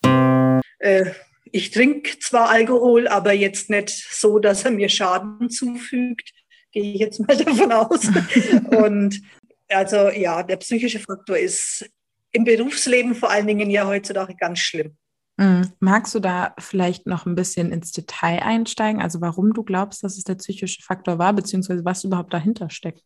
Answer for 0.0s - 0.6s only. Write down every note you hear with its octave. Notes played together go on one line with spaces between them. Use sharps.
C3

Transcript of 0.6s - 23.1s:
Äh, ich trinke zwar Alkohol, aber jetzt nicht so, dass er mir Schaden zufügt, gehe ich jetzt mal davon aus. und also ja, der psychische Faktor ist im Berufsleben vor allen Dingen ja heutzutage ganz schlimm. Mhm. Magst du da vielleicht noch ein bisschen ins Detail einsteigen? Also warum du glaubst, dass es der psychische Faktor war, beziehungsweise was überhaupt dahinter steckt